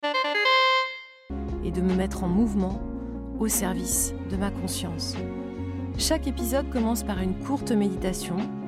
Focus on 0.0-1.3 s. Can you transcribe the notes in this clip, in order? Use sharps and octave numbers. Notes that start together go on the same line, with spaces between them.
D4
C5
D4
G#4
C5